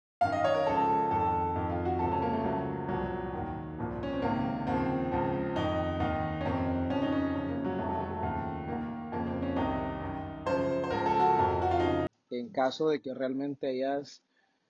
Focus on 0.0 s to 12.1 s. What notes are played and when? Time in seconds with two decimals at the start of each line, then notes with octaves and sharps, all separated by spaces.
0.21 F#2 D#3 F5
0.32 D#5
0.44 C#5
0.54 A#4
0.66 C#2 C#3 F3 A4
1.11 F2 D#3 A4
1.56 F2 D#3
1.70 F4
1.85 F#4
1.99 C#2 C3 F3 A4
2.12 C#4
2.22 A#3
2.33 A3
2.44 C#2 C#3 F3 F#3
2.88 C2 A#2 F3 F#3
3.33 D#2 D#3
3.78 C2 A#2 F3
4.03 C#4
4.13 C4
4.22 C#2 C3 D#3 A#3
4.67 D#2 C#3 F3 C4
5.12 C#2 C#3 F3
5.56 F2 D#3 D#4
6.00 D#2 D#3 D#4
6.41 C#4
6.45 F2 C3 D#3 C4
6.90 F2 C#3 F3 C#4
7.02 D#4
7.12 C#4
7.34 F#2 C#3 F3 C#4
7.49 A#3
7.65 F#3
7.78 F2 C3 D#3 A3
7.89 F#3
8.00 A3
8.23 D#2 C#3 F3
8.68 D#2 D#3 A#3
9.12 F2 C#3 F3 A#3
9.27 C4
9.42 C#4
9.56 C2 C3 D#3 D#4
10.01 F#2 D#3
10.46 F#2 C#3 F3 C5
10.84 C5
10.90 C#2 C#3 F3 A#4
11.06 A4
11.20 F#4
11.35 F2 C3 F3
11.62 F#4
11.71 F4
11.79 C#3 F3 D#4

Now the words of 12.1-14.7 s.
en caso de que realmente hayas